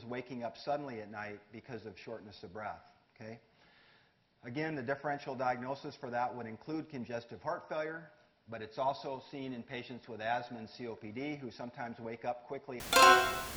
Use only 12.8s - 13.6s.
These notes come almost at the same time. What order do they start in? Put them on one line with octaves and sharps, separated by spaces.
F5 C5 E5 F#4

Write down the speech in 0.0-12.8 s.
waking up suddenly at night because of shortness of breath. Okay? Again, the differential diagnosis for that would include congestive heart failure, but it's also seen in patients with asthma and COPD who sometimes wake up quickly